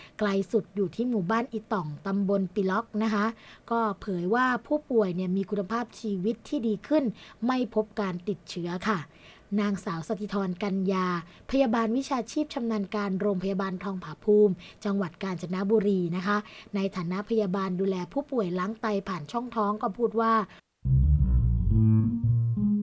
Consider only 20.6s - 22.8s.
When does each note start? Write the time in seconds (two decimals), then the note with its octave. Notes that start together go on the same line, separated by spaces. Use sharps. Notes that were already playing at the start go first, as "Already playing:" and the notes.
20.85 C2
21.03 D2
21.19 B1
21.37 A#1
21.58 F#1
21.71 A2
22.04 A#3
22.23 A#2
22.57 G#3